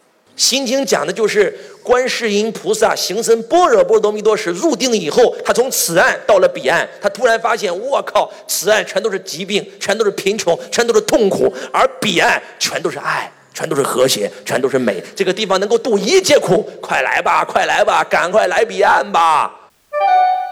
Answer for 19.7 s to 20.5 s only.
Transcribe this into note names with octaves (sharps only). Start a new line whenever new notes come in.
D5
G5
F#5